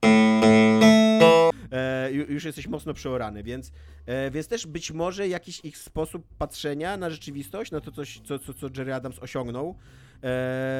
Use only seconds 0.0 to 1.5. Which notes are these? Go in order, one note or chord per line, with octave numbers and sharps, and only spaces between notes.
A2
A2
A3
E3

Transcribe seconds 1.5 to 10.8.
e, już jesteś mocno przeorany, więc, e, więc też być może jakiś ich sposób patrzenia na rzeczywistość, na to coś, co, co, co Jerry Adams osiągnął, e,